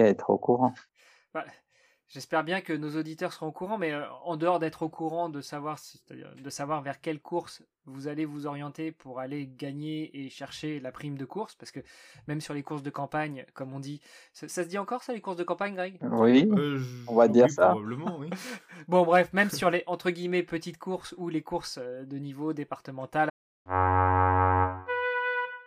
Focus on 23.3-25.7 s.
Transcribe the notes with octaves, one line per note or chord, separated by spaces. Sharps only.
F#2
B4